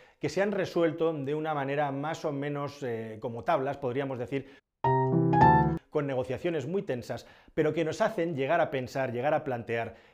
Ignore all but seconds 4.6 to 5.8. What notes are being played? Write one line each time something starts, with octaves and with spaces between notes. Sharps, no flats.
C3 A#5
E3
G#5
D2 A5